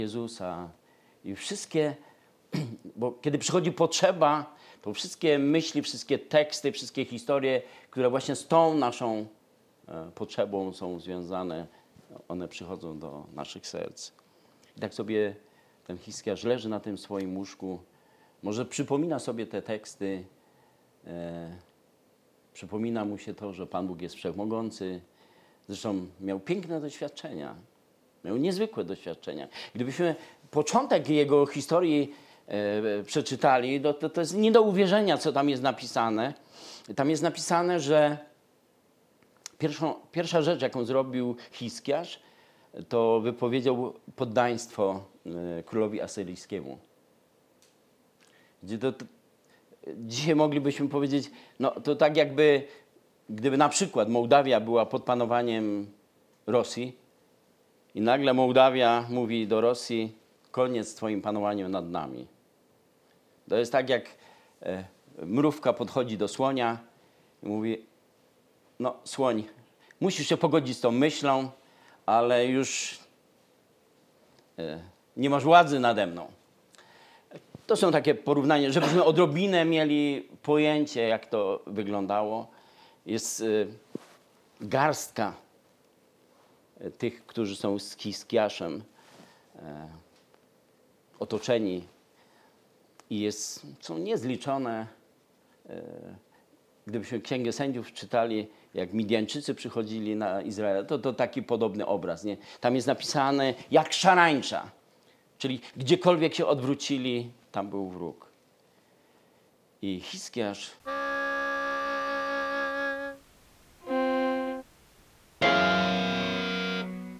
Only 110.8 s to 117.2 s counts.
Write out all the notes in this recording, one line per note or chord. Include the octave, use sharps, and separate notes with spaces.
C#4 D6
C4 F4
E3 F#3 B3 C#4 G#4 A#4 E5 F5